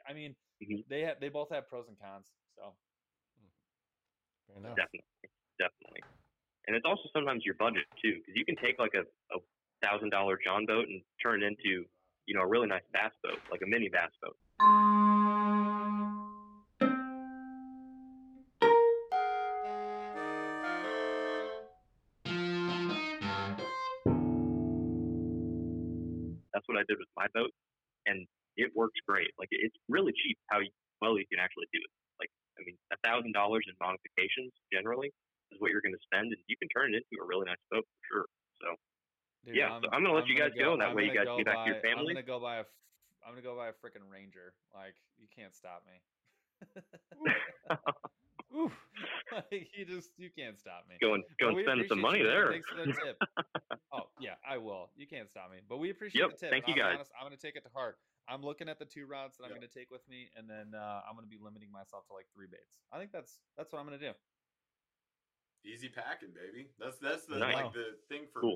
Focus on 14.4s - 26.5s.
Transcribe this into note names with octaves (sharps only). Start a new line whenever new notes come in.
G#3 C6
C4
A#4
G#4 A#4 F#5
G#3
D#3 D#4 D5
F3 F5
A3 C5
F3
F3
D#4
G2
C5
E2 A2 D3